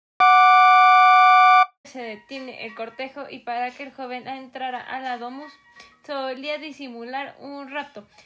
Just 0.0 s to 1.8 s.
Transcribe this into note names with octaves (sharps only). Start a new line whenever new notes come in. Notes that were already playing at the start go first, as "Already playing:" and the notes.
F#5 D6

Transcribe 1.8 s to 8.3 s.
se detiene el cortejo y para que el joven entrara a la domus solía disimular un rapto.